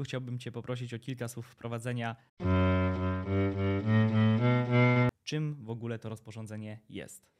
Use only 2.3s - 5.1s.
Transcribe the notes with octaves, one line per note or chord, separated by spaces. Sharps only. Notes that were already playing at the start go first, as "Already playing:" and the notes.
F#2
F#2
G2
G2
A2
A2
B2
B2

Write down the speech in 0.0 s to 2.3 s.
chciałbym Cię poprosić o kilka słów wprowadzenia,